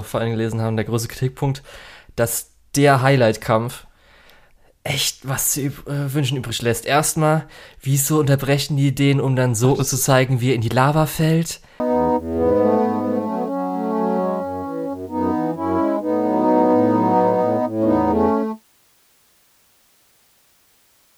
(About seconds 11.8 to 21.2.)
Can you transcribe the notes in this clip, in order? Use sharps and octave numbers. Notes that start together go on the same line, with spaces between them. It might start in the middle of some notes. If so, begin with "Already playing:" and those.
Already playing: B3 D#4
E2
E2
G#2 B3
A3
G#2
A3
F#3 C#4
B3
C#4
F#3
A3
F#3
G#3
F#2
E3
F#2
F#2 B3 D#4
E3
F#2 C#4 E4
G#3
A2 B3 D#4
F#3
A2
A2
F#3
A2
A2
A2
C#4
E2 B3 D#4
A3
C#4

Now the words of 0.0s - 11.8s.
auch vor allem gelesen haben, der größte Kritikpunkt, dass der Highlight-Kampf echt was zu äh, wünschen übrig lässt. Erstmal, wieso unterbrechen die Ideen, um dann so zu zeigen, wie er in die Lava fällt?